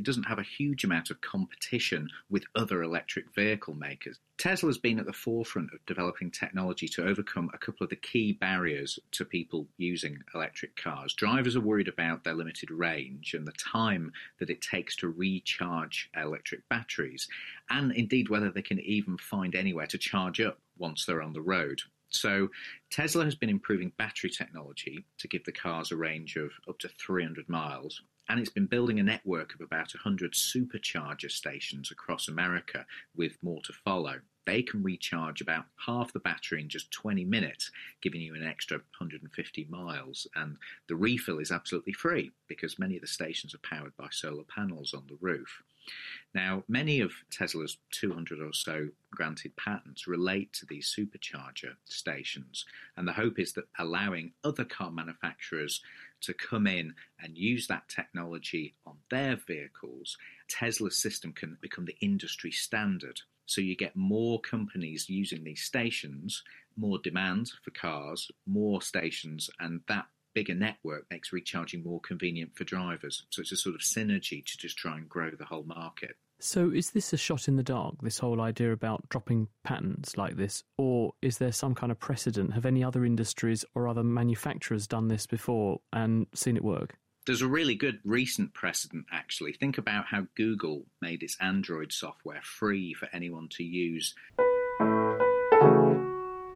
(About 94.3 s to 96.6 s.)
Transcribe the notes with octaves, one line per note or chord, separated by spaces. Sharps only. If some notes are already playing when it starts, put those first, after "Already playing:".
B4
A2 A3
B4
A4
C#3 E3 A3 F#4